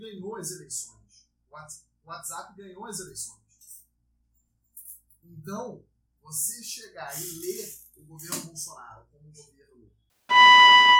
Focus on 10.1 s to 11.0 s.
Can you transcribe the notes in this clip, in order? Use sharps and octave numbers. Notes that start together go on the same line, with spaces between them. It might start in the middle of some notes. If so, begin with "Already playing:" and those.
B5